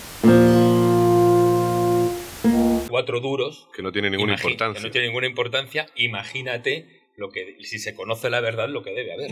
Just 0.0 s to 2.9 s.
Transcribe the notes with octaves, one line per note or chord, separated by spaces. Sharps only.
D#2 A#2 F3
F4
C#2 A#3